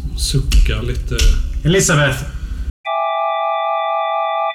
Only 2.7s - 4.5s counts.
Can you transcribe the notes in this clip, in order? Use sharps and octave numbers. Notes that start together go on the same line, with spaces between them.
E5 G5 G#5 D6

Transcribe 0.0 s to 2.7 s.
suckar lite. Elisabeth!